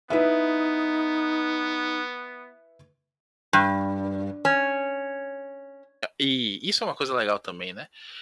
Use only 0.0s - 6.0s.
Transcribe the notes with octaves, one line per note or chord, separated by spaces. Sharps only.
B3 D#4 E4 B4 E5
G2
C#4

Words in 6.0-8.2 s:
E isso é uma coisa legal também, né?